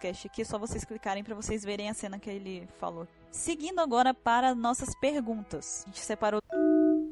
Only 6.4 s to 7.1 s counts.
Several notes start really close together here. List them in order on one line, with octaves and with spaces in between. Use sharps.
E5 F#4 D#4